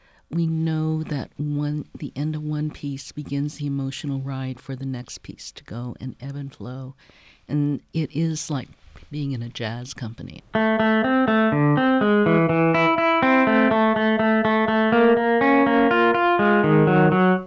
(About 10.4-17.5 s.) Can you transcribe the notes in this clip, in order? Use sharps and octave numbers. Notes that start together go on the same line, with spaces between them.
A3
A3
C4
A3
D3
C4
G#3
E3
E3
E4
E4
C4
A3
A3
A3
A3
A3
A3
A#3
A#3
C#4
A#3
F4
F4
G#3
D#3
F#3
F#3